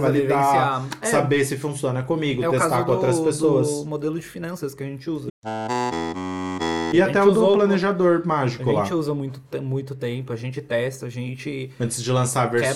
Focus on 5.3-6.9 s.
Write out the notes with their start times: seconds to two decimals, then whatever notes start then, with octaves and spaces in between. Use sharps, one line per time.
5.45 A2
5.69 B2
5.91 E2
6.14 F#2
6.59 E2